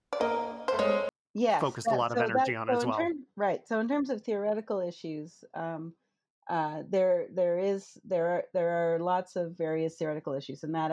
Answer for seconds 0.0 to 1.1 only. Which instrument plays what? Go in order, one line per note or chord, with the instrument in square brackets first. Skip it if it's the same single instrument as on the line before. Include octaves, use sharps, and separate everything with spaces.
[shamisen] D5
[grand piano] A#3 [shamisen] D#5
[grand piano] A3 [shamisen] C5
[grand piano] G#3 [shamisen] C#5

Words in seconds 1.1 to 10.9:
yes, focused that, a lot so of energy on so as well. Term, right. So in terms of theoretical issues, um, uh, there there is there are there are lots of various theoretical issues, and that